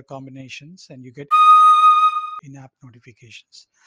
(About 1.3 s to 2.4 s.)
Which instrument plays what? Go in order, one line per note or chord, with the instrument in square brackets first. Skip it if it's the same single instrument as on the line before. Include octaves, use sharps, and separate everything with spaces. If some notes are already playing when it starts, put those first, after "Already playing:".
[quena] D#6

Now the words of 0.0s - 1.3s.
combinations and you get